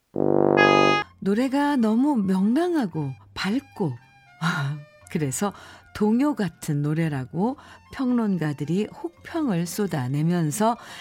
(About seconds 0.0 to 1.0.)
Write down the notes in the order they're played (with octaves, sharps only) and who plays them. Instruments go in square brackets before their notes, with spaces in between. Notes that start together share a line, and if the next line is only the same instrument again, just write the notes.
[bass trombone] G1
[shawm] G#4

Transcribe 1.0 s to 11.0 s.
노래가 너무 명랑하고 밝고 그래서 동요 같은 노래라고 평론가들이 혹평을 쏟아내면서